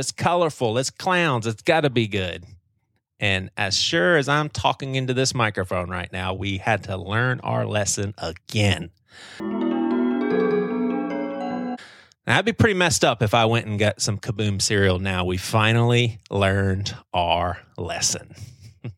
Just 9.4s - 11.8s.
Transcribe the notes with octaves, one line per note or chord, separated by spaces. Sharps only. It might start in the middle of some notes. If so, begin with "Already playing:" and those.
Already playing: G#3 B3 E4 F#4
B3
E4
D4
B3 F#4
D4
G#4
F#3 A4
G#4
F#3 A4
B3
D4
B3 C#5
D4
F#5
F#3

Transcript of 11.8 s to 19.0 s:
That'd be pretty messed up if I went and got some Kaboom cereal now. We finally learned our lesson.